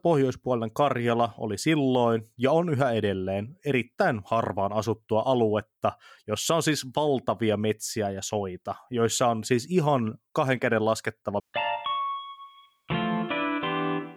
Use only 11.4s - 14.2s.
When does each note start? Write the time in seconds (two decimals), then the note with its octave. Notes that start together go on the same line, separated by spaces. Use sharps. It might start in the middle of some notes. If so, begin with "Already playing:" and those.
11.56 D5 F5 A5 A#5
11.86 C#6
12.90 E3 F3 A3 F4
13.30 D4 E4 B4 D5
13.63 E3 B3 D4 G4 C6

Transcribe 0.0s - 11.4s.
pohjoispuolinen Karjala oli silloin ja on yhä edelleen erittäin harvaan asuttua aluetta, jossa on siis valtavia metsiä ja soita, joissa on siis ihan kahden käden laskettava